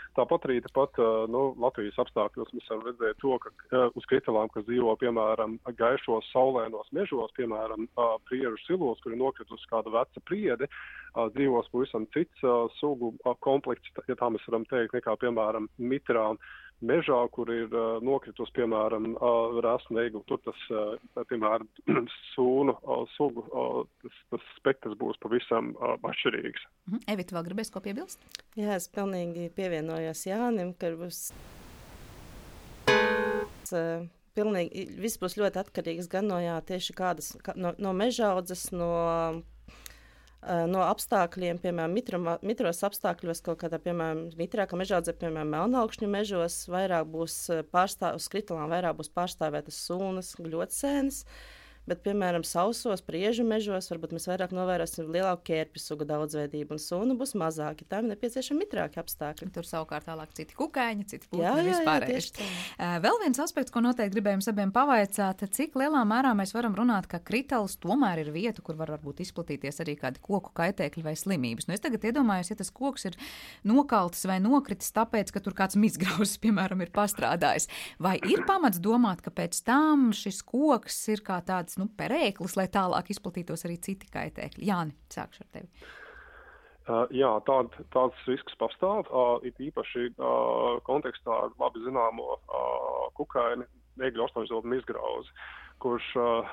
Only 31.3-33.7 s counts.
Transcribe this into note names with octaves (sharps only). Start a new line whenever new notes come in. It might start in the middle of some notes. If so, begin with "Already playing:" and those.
G#3 A3 G#4 B4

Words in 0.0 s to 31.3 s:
Tāpat arī tepat, nu, Latvijas apstākļos mēs varam redzēt to, ka uz kritālām, kas dzīvo, piemēram, gaišos saulēnos mežos, piemēram, priežu silos, kur ir nokritusi kāda veca priede, dzīvos pavisam cits sugu komplekts, ja tā mēs varam varam teikt, nekā, piemēram, mitrā mežā, kur ir uh, nokritus, piemēram, uh, rāsna eigla. Tur tas, uh, piemēram, sūnu uh, sugu, uh, tas, tas spektrs būs pavisam uh, atšķirīgs. Mhm. Evita, vēl gribēs ko piebilst? Jā, es pilnīgi pievienojos Jānim, ka būs.